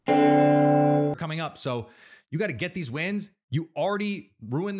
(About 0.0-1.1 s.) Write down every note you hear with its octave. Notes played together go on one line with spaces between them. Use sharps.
D3 C4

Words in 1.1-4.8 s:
coming up. So you got to get these wins. You already ruined